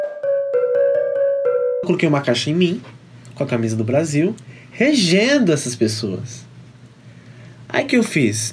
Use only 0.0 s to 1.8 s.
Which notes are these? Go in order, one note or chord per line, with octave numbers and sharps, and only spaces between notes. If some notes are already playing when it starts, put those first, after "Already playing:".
Already playing: D5
C#5
B4
C#5
D5
C#5
B4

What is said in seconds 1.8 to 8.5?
coloquei uma caixa em mim, com a camisa do Brasil, regendo essas pessoas. Aí que eu fiz?